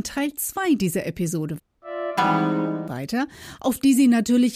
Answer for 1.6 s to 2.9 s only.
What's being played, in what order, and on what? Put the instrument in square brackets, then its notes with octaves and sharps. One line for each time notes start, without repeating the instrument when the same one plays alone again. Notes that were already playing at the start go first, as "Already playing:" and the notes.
[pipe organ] F4 D5 E5
[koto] E3 G3 B3 [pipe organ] G#3 C4 D#4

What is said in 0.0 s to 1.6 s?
Teil 2 dieser Episode